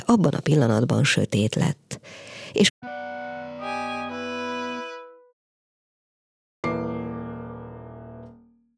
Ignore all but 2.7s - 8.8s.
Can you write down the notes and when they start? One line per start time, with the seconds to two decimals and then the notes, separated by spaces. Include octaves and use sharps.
2.83 B3 D5 F#5
3.60 G4 D#5 G#5
4.11 E4 B4
6.64 D#1 E3 A#3 D6 C7